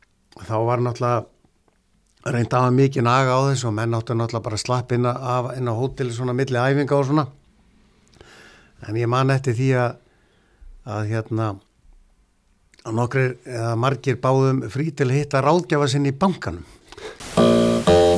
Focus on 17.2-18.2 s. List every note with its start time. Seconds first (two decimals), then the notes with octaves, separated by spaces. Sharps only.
17.38 A#1
17.87 F2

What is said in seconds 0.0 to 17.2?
þá var náttúrulega reynd að mikið naga á þess og menn áttu náttúrulega bara slapp inn, af, inn á hóteli svona milli æfinga og svona en ég man eftir því að að hérna að nokkri eða margir báðum frí til að hitta ráðgjafa sinn í bankanum